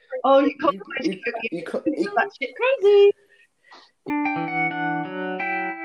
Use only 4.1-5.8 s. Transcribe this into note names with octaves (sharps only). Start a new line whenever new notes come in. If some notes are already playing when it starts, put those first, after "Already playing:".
Already playing: D4
G5
E3
F#5
D4 F#5
F#3
E4 G5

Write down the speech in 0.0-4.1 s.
oh, you can't you, you, you, you, can't, you, that shit crazy. you, you, you